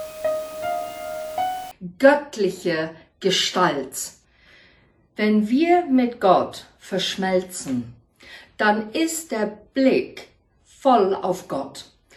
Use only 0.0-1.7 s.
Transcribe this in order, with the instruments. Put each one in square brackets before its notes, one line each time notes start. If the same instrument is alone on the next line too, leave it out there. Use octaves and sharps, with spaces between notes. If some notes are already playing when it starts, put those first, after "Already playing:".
Already playing: [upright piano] D#5
D#5
F5
F#5